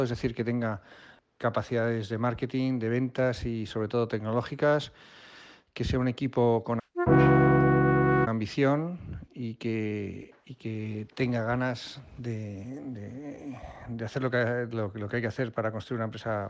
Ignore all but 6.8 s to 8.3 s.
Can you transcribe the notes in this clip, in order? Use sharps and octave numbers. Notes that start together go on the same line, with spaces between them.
F4
C#2 C#3 E3 F#4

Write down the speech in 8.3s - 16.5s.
ambición y que, y que tenga ganas de, de, hacer lo que, lo, que hay que hacer para construir una empresa,